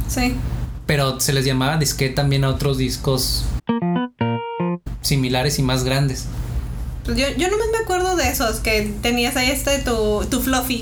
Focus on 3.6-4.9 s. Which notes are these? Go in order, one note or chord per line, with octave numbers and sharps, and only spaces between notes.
A#3
F3
B3
A#2 A#4
F3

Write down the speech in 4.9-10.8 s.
similares y más grandes. Pues yo, yo nomás me acuerdo de esos que tenías ahí este tu, tu fluffy